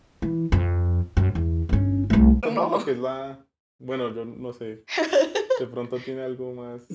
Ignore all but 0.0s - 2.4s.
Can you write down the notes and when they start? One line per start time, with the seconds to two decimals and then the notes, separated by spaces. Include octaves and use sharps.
0.22 E3
0.52 F2
1.17 F#2
1.35 E2
1.69 G1 C#4
2.10 C2 A3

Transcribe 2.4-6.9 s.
turno. porque es la... Bueno, yo no sé. De pronto tiene algo más...